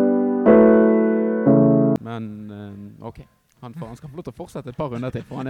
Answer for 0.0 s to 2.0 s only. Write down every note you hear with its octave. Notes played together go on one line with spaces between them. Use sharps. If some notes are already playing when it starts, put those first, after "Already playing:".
Already playing: G3 B3 D4
F#3 A3 E4 B4
C#3 E3 A3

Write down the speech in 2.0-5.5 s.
Men eh, OK. Han, får, han skal få lov til å fortsette et par runder til, for han